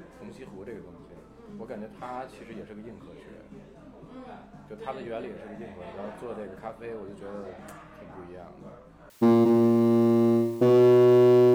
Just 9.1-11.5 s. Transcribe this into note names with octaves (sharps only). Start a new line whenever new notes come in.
A#2
A#2
B2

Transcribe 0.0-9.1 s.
红西湖这个东西，我感觉它其实也是个硬科学，嗯，就它的原理也是个硬核，然后做这个咖啡，我就觉得挺不一样的，